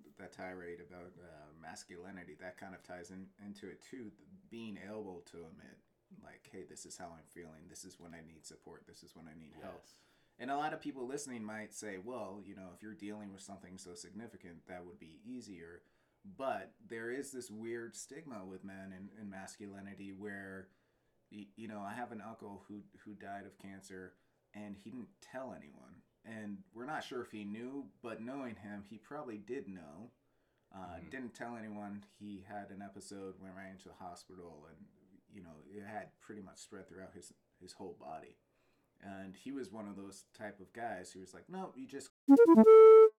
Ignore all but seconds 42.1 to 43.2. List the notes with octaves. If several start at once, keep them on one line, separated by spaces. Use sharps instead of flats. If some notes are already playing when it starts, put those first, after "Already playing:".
C#4
A#4
E4
A3
A4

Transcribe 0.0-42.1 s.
that tirade about uh, masculinity. That kind of ties in, into it too. Being able to admit, like, hey, this is how I'm feeling. This is when I need support. This is when I need help. And a lot of people listening might say, well, you know, if you're dealing with something so significant, that would be easier. But there is this weird stigma with men and, and masculinity where, you know, I have an uncle who, who died of cancer and he didn't tell anyone. And we're not sure if he knew, but knowing him, he probably did know. Uh, Didn't tell anyone. He had an episode, went right into the hospital, and, you know, it had pretty much spread throughout his, his whole body. And he was one of those type of guys who was like no you just